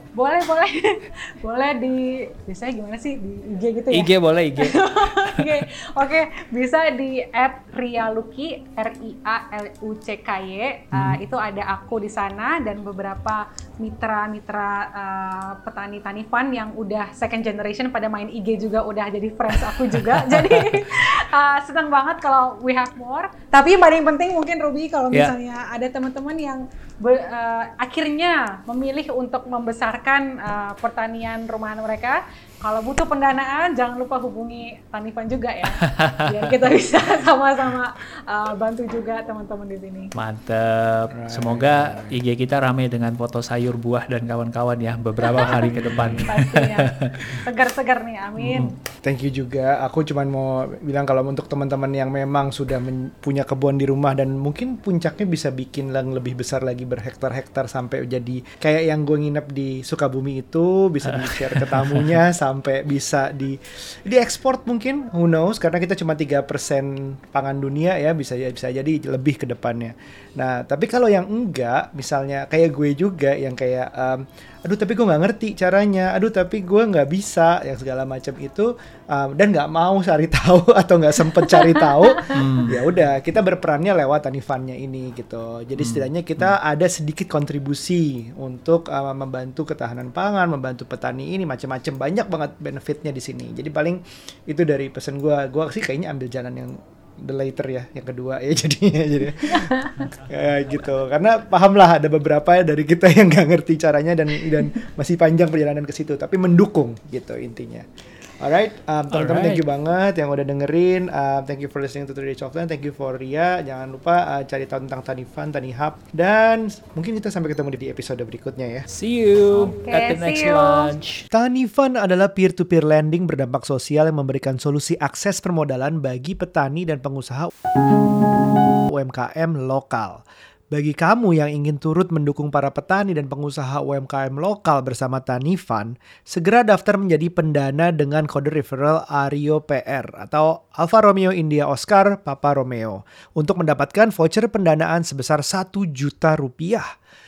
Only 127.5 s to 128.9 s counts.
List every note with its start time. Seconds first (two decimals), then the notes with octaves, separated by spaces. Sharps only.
127.65 F#5
127.75 C#3 G#5
127.90 G#3
128.06 C#3
128.21 G#3 G#5
128.33 G#5
128.36 C#3
128.44 G#5
128.52 G#3 F#5
128.67 C#3